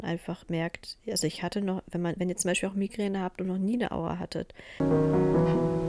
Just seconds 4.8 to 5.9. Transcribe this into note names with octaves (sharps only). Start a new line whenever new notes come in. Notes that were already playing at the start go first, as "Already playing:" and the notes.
Already playing: D#3 F#3 C#4
D#3
F#3
E3
E3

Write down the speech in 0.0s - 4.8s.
einfach merkt, also ich hatte noch, wenn man, wenn ihr zum Beispiel auch Migräne habt und noch nie eine Aura hattet